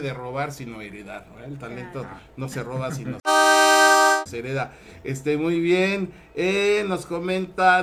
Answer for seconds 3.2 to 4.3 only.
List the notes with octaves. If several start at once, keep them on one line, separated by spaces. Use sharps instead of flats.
D#4 G4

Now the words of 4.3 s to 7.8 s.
se hereda. Este, muy bien. Eh, nos comenta